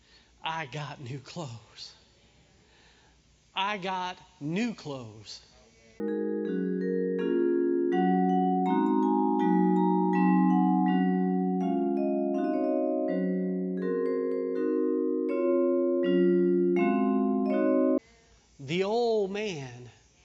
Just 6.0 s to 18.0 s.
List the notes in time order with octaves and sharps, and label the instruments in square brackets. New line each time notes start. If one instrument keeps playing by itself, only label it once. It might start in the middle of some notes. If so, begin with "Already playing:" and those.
Already playing: [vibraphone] G#3 D#4 F#4 A#4
G#4
F#3 C#4 F#4 G#4
A#4
A#3 C#4 F4 G#4
F#3 C#4 F#4 F#5
F#5
G#3 C4 D#4 F#4 A#5
A#5
G#5
F#3 A#3 D#4 F#4 G#5
A#5
F#3 C4 D#4 G#5
F#5
F#3 C#4 F#4
G#3 C#4 F4 F5
D#5
C4 D#4 F#4 F5
D#5
C#5
D#5
F#3 C#4 F#4 C5
G#4
C4 F#4 A#4
C5
C5
C4 D#4 F#4 A#4
C4 F4 C#5
F#3 C#4 F4
G#3 C4 F#4 F5
D#5
C4 D#4 F#4 C#5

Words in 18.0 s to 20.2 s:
The old man